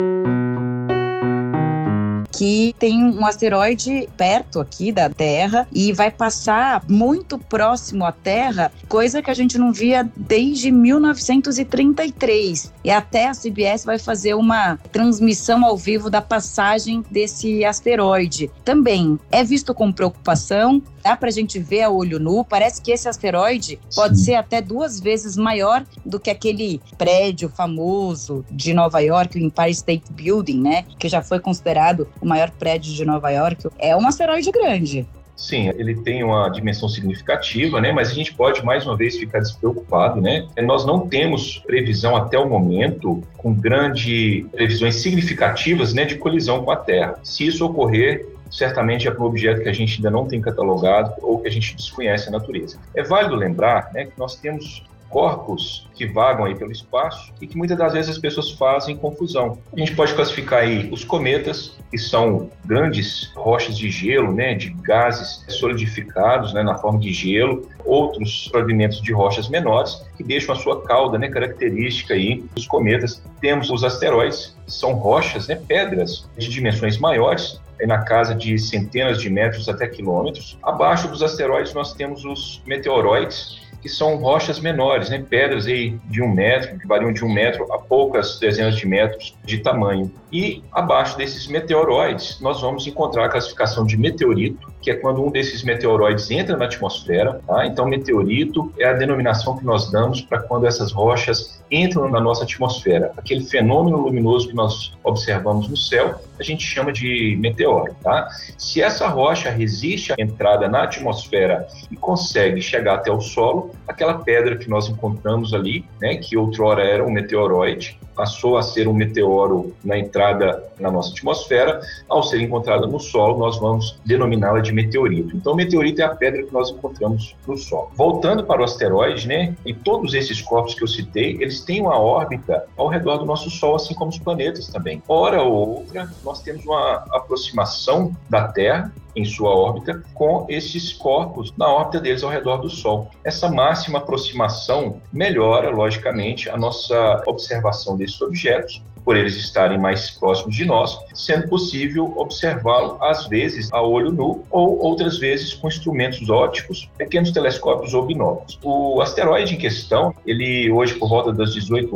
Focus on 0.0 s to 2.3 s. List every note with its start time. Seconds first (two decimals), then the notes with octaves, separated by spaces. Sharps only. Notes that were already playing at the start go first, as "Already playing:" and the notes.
Already playing: F#3
0.25 B2
0.57 B2
0.89 F#4
1.22 B2
1.54 D#3
1.86 G#2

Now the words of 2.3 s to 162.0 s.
que tem um asteroide perto aqui da Terra e vai passar muito próximo à Terra, coisa que a gente não via desde 1933. E até a CBS vai fazer uma transmissão ao vivo da passagem desse asteroide. Também é visto com preocupação, dá para a gente ver a olho nu. Parece que esse asteroide pode ser até duas vezes maior do que aquele prédio famoso de Nova York, o Empire State Building, né? Que já foi considerado o maior prédio de Nova York. É um asteroide grande. Sim, ele tem uma dimensão significativa, né? Mas a gente pode mais uma vez ficar despreocupado, né? Nós não temos previsão até o momento com grandes previsões significativas, né, de colisão com a Terra. Se isso ocorrer, certamente é para um objeto que a gente ainda não tem catalogado ou que a gente desconhece a natureza. É válido lembrar né, que nós temos corpos que vagam aí pelo espaço e que muitas das vezes as pessoas fazem confusão. A gente pode classificar aí os cometas, que são grandes rochas de gelo, né, de gases solidificados, né, na forma de gelo, outros fragmentos de rochas menores que deixam a sua cauda, né, característica aí dos cometas. Temos os asteroides, que são rochas, né, pedras de dimensões maiores, na casa de centenas de metros até quilômetros. Abaixo dos asteroides nós temos os meteoroides, que são rochas menores, né? pedras aí de um metro, que variam de um metro a poucas dezenas de metros de tamanho. E abaixo desses meteoroides, nós vamos encontrar a classificação de meteorito, que é quando um desses meteoroides entra na atmosfera. Tá? Então, meteorito é a denominação que nós damos para quando essas rochas entram na nossa atmosfera. Aquele fenômeno luminoso que nós observamos no céu, a gente chama de meteoro. Tá? Se essa rocha resiste à entrada na atmosfera e consegue chegar até o solo, aquela pedra que nós encontramos ali, né, que outrora era um meteoroide, passou a ser um meteoro na entrada na nossa atmosfera. Ao ser encontrada no solo, nós vamos denominá-la de meteorito. Então, meteorito é a pedra que nós encontramos no solo. Voltando para o asteroide, né? E todos esses corpos que eu citei, eles têm uma órbita ao redor do nosso Sol, assim como os planetas também. Hora ou outra, nós temos uma aproximação da Terra em sua órbita com esses corpos na órbita deles ao redor do Sol. Essa máxima aproximação melhora, logicamente, a nossa observação desses objetos por eles estarem mais próximos de nós, sendo possível observá-lo às vezes a olho nu ou outras vezes com instrumentos ópticos, pequenos telescópios ou binóculos. O asteroide em questão, ele hoje por volta das 18